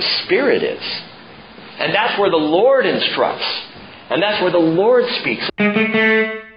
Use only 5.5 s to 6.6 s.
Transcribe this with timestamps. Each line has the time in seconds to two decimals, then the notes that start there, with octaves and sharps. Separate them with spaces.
5.60 G#3
5.76 A3
5.94 A3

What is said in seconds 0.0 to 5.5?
Spirit is. And that's where the Lord instructs. And that's where the Lord speaks